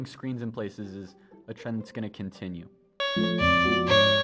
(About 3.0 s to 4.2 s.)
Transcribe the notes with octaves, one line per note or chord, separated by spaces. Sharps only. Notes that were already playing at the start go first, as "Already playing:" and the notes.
Already playing: C#5
F3 A3
F2 D5
F3 B3 F#4
G#2 C#5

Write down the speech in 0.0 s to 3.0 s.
screens in places is a trend that's going to continue.